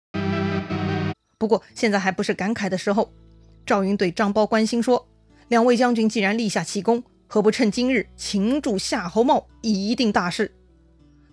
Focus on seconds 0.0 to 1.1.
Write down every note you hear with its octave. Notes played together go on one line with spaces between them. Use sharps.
G2 E3 G3 D#4
E4
D#4
G2 D#3 F#3 E4
G4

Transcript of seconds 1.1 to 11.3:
不过现在还不是感慨的时候。赵云对张苞、关兴说：“两位将军既然立下奇功，何不趁今日擒住夏侯茂，以一定大事？”